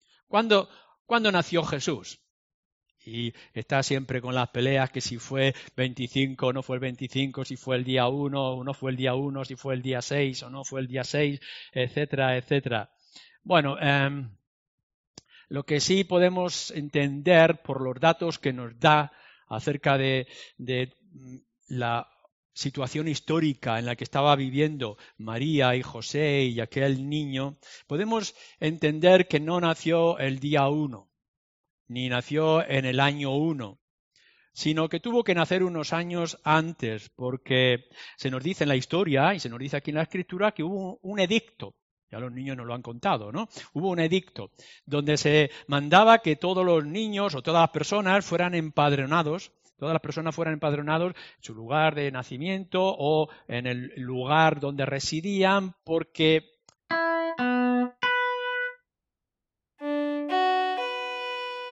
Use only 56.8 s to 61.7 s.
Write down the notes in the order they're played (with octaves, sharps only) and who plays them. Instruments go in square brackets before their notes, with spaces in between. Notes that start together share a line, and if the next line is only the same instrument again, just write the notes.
[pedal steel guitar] E4
B3
B4
[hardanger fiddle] D4
F#4
B4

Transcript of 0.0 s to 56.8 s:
¿Cuándo, ¿cuándo nació Jesús? Y está siempre con las peleas que si fue 25 o no fue el 25, si fue el día 1 o no fue el día 1, si fue el día 6 o no fue el día 6, etcétera, etcétera. Bueno, em, lo que sí podemos entender por los datos que nos da acerca de, de la situación histórica en la que estaba viviendo María y José y aquel niño, podemos entender que no nació el día uno, ni nació en el año uno, sino que tuvo que nacer unos años antes, porque se nos dice en la historia y se nos dice aquí en la escritura que hubo un edicto, ya los niños nos lo han contado, ¿no? Hubo un edicto donde se mandaba que todos los niños o todas las personas fueran empadronados todas las personas fueran empadronados en su lugar de nacimiento o en el lugar donde residían, porque